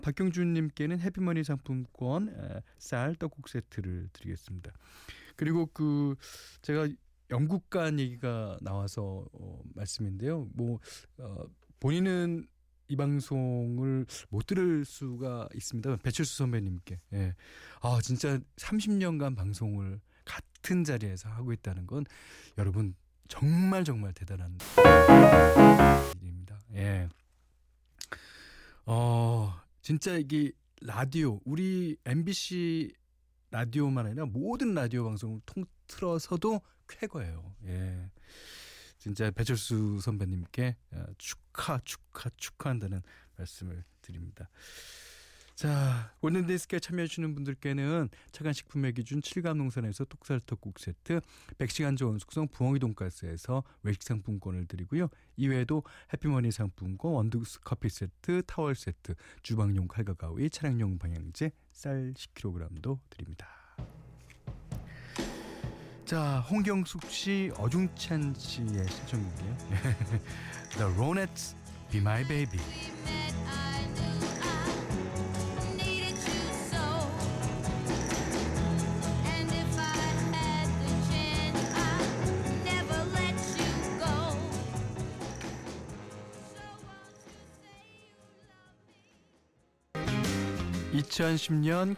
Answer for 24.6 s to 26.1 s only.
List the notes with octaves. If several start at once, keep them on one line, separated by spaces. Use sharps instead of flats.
B4
D#2 C#5
C#3 E3 G#3
D#5
D#2 C#5
C#3 E3 G#3
C#2